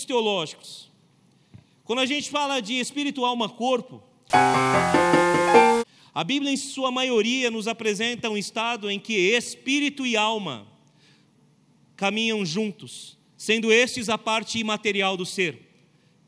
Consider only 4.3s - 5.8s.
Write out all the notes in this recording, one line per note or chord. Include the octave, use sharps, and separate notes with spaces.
C3 F#5 G#5
C3
F2
F3
F3
F3
G#5
A#3 G5 A5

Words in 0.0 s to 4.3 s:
teológicos. Quando a gente fala de espírito, alma, corpo,